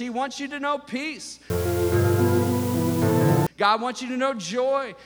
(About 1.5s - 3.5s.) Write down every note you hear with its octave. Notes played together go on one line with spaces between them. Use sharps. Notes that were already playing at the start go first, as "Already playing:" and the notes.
Already playing: F2 A2
F4
G2 B2 F4
B3
B3
E3
A2 C3 A4
B2 D3
F3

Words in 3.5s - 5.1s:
God wants you to know joy.